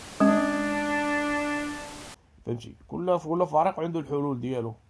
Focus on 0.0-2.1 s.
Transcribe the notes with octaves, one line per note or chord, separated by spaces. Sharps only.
G#3 C#4 D4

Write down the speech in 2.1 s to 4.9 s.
فهمتي؟ كل كل فريق عنده الحلول ديالو.